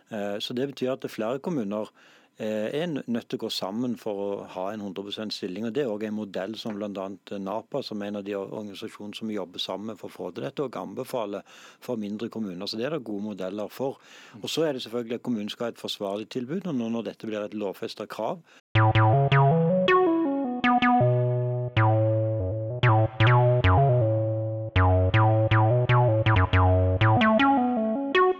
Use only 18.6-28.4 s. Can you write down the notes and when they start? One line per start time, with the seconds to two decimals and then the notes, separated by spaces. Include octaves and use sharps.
18.75 A2
18.95 A2
19.13 C#3
19.32 C#3
19.51 E3
19.70 F#3
19.88 F#4
20.07 E4
20.25 C#4
20.45 B3
20.64 B3
20.82 B3
21.01 B2
21.77 A2
22.40 F#2
22.51 A2
22.70 B2
22.83 B2
22.89 A2
23.20 A2
23.27 B2
23.64 F#2
23.77 C#3
23.89 B2
24.01 A2
24.76 F#2
25.14 A2
25.51 A2
25.70 B2
25.89 B2
26.08 A2
26.26 A2
26.36 F#2
26.53 F#2
27.01 A2
27.17 B3
27.21 A3
27.39 C#4
27.57 B3
27.77 A3
27.95 C#4
28.15 F#4